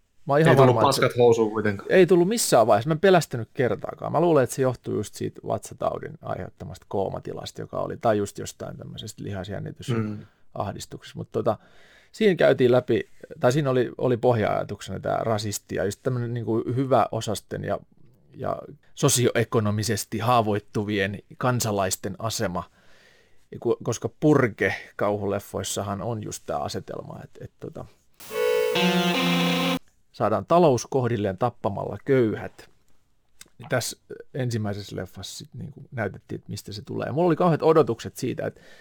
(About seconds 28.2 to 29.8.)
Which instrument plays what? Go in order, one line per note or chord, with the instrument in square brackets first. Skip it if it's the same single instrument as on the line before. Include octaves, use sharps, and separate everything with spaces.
[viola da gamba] A4 B4 C#5
[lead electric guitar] F3 [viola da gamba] F#3
[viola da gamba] F3 [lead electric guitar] B3 C4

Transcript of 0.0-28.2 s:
Mä ihan ei tullut varma, paskat housuun kuitenkaan. Ei tullut missään vaiheessa. Mä en pelästynyt kertaakaan. Mä luulen, että se johtuu just siitä vatsataudin aiheuttamasta koomatilasta, joka oli, tai just jostain tämmöisestä lihasjännitysahdistuksesta. Mm. Mutta tota, siinä käytiin läpi, tai siinä oli, oli pohja-ajatuksena tämä rasisti ja just tämmöinen niin kuin hyvä osasten ja ja sosioekonomisesti haavoittuvien kansalaisten asema, koska purke kauhuleffoissahan on just tämä asetelma, että, että tota,